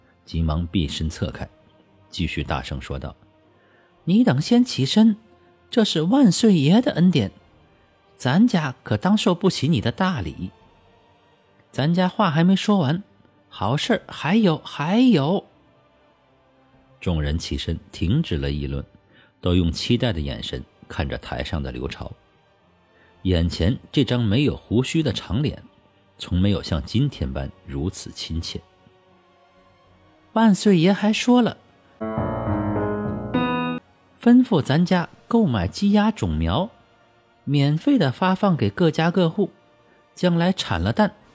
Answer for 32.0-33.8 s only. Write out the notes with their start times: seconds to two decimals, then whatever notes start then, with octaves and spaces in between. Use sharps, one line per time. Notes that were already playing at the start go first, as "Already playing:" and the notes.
Already playing: A2 E4
32.17 A#1
32.46 G#2
32.76 G#3
33.05 A#1
33.34 E3 B3